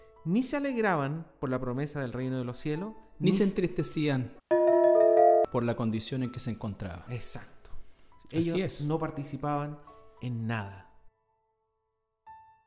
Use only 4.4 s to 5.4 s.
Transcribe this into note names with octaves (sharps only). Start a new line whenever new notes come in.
F4 D#5
E5
F4
D#5
A4
E5
A4 D#5 F5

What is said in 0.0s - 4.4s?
ni se alegraban por la promesa del reino de los cielos, Ni se entristecían